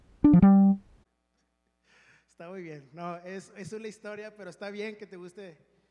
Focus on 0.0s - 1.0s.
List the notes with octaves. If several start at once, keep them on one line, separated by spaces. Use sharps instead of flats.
D4
F3
G3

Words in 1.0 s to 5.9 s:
Está muy bien. No, es, es una historia, pero está bien que te guste.